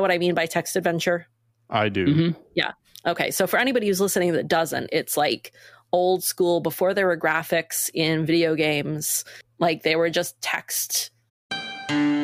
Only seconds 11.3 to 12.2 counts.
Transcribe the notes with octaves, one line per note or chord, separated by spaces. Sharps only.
G5
D3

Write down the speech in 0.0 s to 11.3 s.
what I mean by text adventure? I do. Mm-hmm. Yeah. Okay. So for anybody who's listening that doesn't, it's like old school before there were graphics in video games. Like they were just text